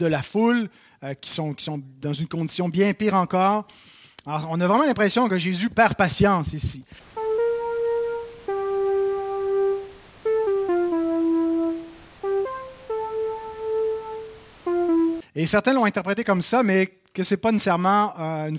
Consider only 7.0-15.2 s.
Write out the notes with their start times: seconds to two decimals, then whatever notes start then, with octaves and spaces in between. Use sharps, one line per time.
7.16 A4
7.38 A#4
8.48 G4
10.25 A4
10.47 G4
10.69 F4
10.92 E4
12.23 G4
12.45 C5
12.90 A4
14.66 F4
14.88 E4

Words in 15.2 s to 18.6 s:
Et certains l'ont interprété comme ça, mais que ce n'est pas nécessairement euh, une